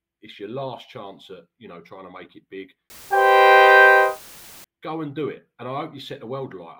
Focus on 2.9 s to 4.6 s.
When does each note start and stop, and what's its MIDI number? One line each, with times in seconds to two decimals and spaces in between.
3.14 4.09 67
3.14 4.09 71
3.14 4.09 72
3.14 4.09 75
3.14 4.09 79